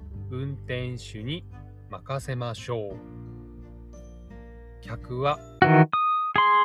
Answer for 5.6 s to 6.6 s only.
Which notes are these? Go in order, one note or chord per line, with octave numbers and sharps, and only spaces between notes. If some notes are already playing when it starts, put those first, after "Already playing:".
D#3 E3 F#4
D#6
G#4 C6